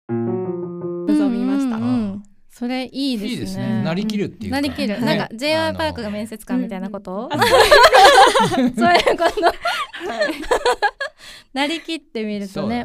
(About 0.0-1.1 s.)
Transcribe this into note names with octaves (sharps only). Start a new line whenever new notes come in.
A#2
F#3
F3
F3
F3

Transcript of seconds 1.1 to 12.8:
臨みました。それいいですね。いいですね。なりきるっていうか。なりきる、ね。なんか j y あのパークが面接官みたいなこと、うん そういうこと？なりきってみるとね。